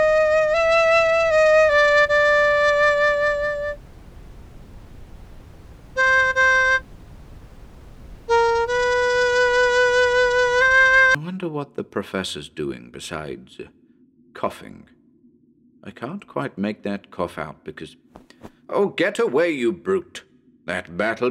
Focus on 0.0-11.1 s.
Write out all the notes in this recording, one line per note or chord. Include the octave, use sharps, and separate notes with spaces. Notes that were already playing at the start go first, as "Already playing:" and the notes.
Already playing: D#5
E5
D#5
D5
D5
C5
C5
A#4
B4
C5